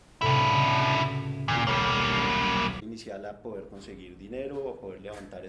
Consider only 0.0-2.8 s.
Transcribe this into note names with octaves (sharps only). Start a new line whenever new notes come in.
C#2 A2 C3 D4 E4
C#3 F#4
D#1 A#2
B1 G3 A#3 C#5 B5